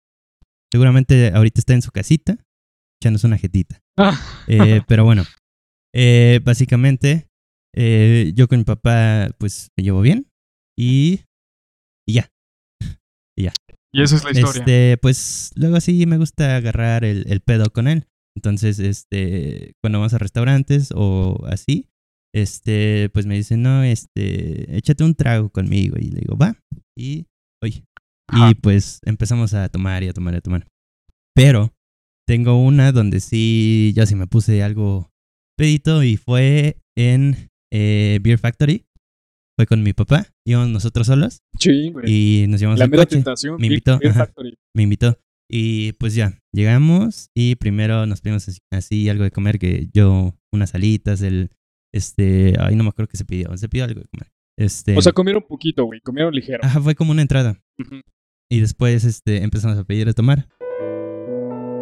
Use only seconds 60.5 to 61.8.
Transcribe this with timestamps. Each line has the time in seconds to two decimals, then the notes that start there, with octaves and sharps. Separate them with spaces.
60.61 B4
60.70 C5
60.79 A2 D5
61.26 B2 B4
61.50 A4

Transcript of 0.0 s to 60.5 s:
Seguramente ahorita está en su casita, echándose una jetita. Eh, pero bueno, eh, básicamente eh, yo con mi papá pues me llevo bien y, y ya. Y esa es la historia. Este, pues luego sí me gusta agarrar el, el pedo con él. Entonces, este, cuando vamos a restaurantes o así, este, pues me dice, no, este, échate un trago conmigo. Y le digo, va. Y, oye. Ajá. Y pues empezamos a tomar y a tomar y a tomar. Pero tengo una donde sí, yo sí me puse algo pedito y fue en eh, Beer Factory. Fue con mi papá, íbamos nosotros solos Sí, güey. y nos llevamos La el mera coche tentación. Me invitó, ajá. Me invitó. Y pues ya, llegamos y primero nos pedimos así, así algo de comer, que yo, unas alitas, el, este, ay, no me acuerdo qué se pidió, se pidió algo de comer. Este, O sea, comieron poquito, güey. Comieron ligero. ajá, fue como una entrada. Ujú. Y después, este, empezamos a pedir de tomar.